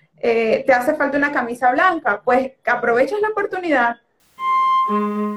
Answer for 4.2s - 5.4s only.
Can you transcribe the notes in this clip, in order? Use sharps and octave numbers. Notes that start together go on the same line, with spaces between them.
C6
G#3